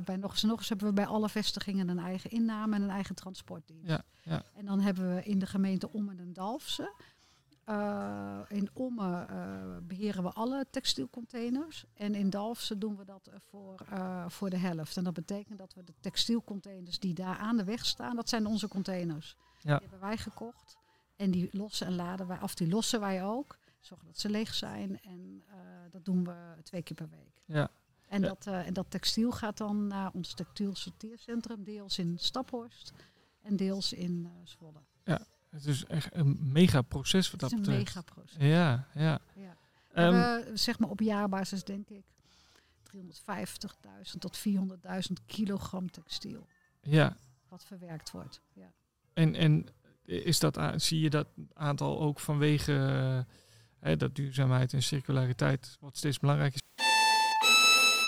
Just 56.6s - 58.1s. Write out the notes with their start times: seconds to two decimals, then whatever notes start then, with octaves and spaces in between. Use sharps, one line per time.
56.80 A5
57.42 E6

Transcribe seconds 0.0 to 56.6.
bij nog eens en nog eens hebben we bij alle vestigingen een eigen inname en een eigen transportdienst. Ja, ja. En dan hebben we in de gemeente Ommen en Dalfsen in Ommen beheren we alle textielcontainers. En in Dalfsen doen we dat voor, voor de helft. En dat betekent dat we de textielcontainers die daar aan de weg staan, dat zijn onze containers. Ja. Die hebben wij gekocht. En die lossen en laden wij, of die lossen wij ook. Zorgen dat ze leeg zijn. En dat doen we twee keer per week. Ja. En, dat, en dat textiel gaat dan naar ons textiel sorteercentrum, deels in Staphorst en deels in Zwolle. Ja. Het is echt een mega proces wat dat Het is een betreft. mega proces. Ja, ja. ja. Um, we, zeg maar op jaarbasis denk ik 350.000 tot 400.000 kilogram textiel. Ja. Wat verwerkt wordt. Ja. En, en is dat, zie je dat aantal ook vanwege uh, dat duurzaamheid en circulariteit wordt steeds belangrijker.